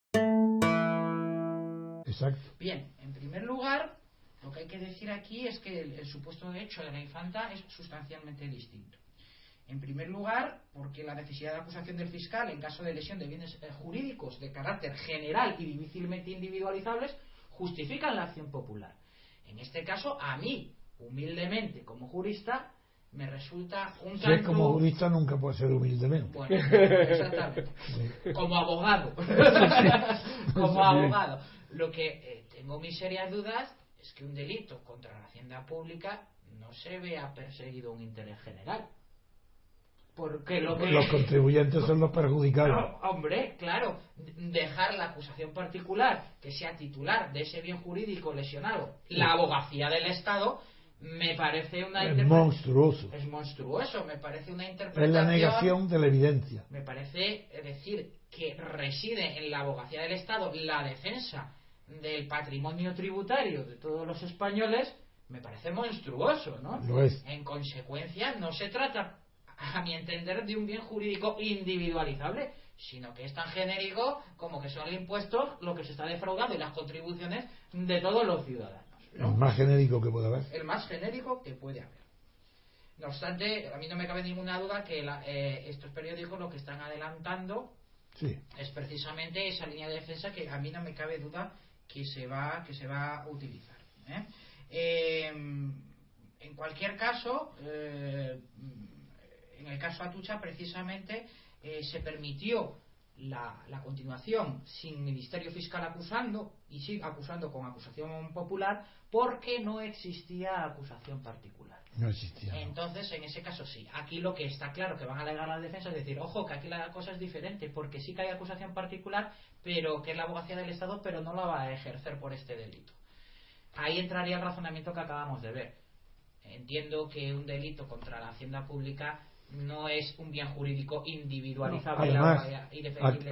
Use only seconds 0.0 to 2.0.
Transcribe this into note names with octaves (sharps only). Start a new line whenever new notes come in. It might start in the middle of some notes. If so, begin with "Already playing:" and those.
A3
E3